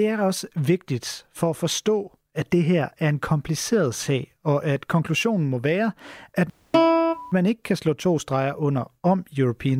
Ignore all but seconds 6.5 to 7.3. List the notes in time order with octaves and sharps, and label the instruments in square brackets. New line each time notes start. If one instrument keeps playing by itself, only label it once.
[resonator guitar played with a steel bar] E4